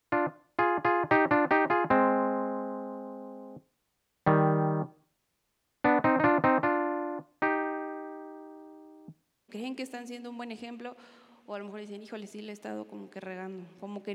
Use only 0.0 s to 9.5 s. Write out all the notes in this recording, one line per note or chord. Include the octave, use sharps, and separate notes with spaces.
D4 F4
F4 G#4
F4 G#4
D#4 G4
D4 F4
D#4 G4
F4 G#4
G#3 C4
D#3 G3
B3 D4
C4 D#4
D#4
D4 F4
C4 D#4
D4 F4
D#4 G4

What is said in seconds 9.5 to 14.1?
¿Creen que están siendo un buen ejemplo? O a lo mejor dicen, híjole, sí le he estado como que regando, como que